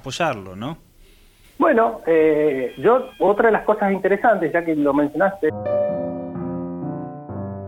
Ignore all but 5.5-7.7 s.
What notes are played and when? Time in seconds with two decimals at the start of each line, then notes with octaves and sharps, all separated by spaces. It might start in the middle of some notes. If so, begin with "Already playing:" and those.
Already playing: G#2
5.66 D5
5.89 F2
6.35 F2
6.82 D3
7.29 G2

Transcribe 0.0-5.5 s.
apoyarlo, ¿no? Bueno, eh, yo, otra de las cosas interesantes, ya que lo mencionaste,